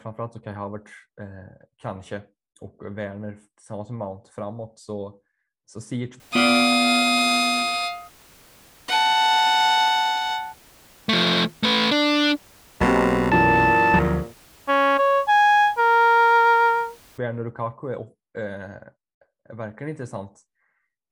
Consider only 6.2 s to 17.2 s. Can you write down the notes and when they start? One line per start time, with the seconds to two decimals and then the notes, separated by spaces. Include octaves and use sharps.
6.35 B3 F4 D5 F5 D#6
8.88 F#5 A5
11.09 F3 A3
11.63 A3 B4
11.91 D4
12.81 B1 B2 A#3 C4 G4
13.32 F#2 A#2 E3 A5
13.94 D2 F3 F#3
14.68 C#4
14.98 C#5
15.28 G#5
15.78 A#4